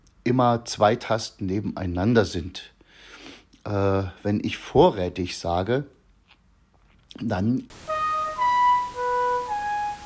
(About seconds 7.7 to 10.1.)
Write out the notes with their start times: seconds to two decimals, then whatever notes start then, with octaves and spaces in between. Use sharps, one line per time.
7.89 D#5
8.38 B5
8.96 B4
9.49 G#5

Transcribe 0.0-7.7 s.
immer zwei Tasten nebeneinander sind. Äh, wenn ich vorrätig sage, dann